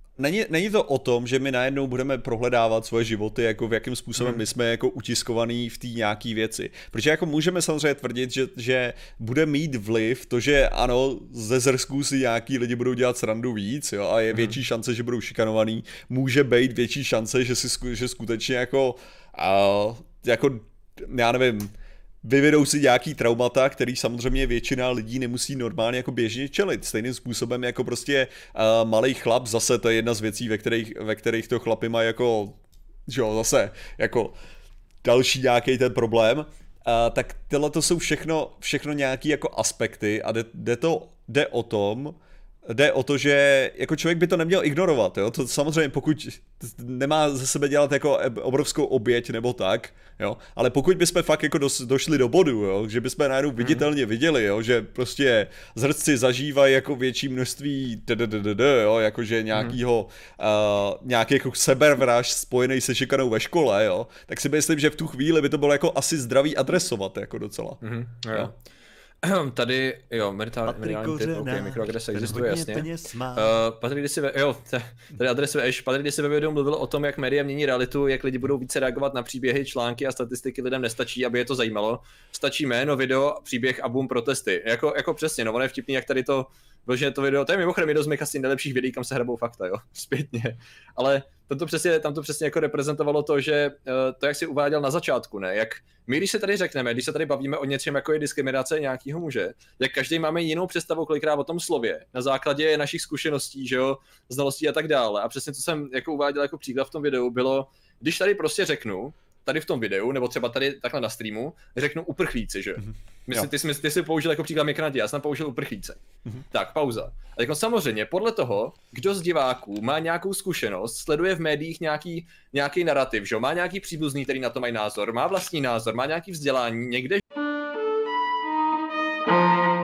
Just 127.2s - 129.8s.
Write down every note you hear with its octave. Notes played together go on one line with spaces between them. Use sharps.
D4
A4
B5
D#4
D#5
F3 A#5